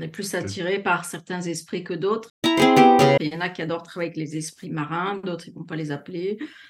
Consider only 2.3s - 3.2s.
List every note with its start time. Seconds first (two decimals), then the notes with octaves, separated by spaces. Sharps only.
2.44 E4 E5 A#5
2.57 C4 G#4 C5
2.76 B3 G4 C5
2.99 C#3 C#4 G#4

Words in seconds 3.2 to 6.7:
Il y en a qui adorent travailler avec les esprits marins, d'autres ils vont pas les appeler.